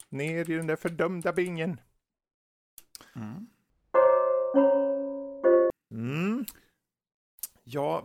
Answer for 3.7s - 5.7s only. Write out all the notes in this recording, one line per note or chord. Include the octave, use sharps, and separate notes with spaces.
F#4 C5 C#5 D#5 A#5 D6
C#4 C#5 A#5 B5
F4 G4 C5 D#5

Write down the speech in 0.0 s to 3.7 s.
ner i den där fördömda bingen. Mm.